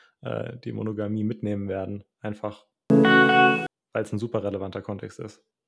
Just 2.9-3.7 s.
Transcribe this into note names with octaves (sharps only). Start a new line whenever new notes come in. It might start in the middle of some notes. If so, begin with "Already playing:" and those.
Already playing: C#3 E3 A3
F#4 F#5
F#4 F#5